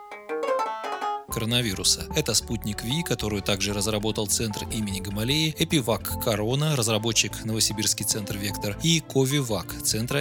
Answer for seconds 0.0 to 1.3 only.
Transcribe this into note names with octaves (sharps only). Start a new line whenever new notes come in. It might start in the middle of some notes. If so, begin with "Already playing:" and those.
Already playing: G#4
G#3
D#3
C#5
C#3 C5
A4
A3
C#3 G#4
F#4
C#3 G#4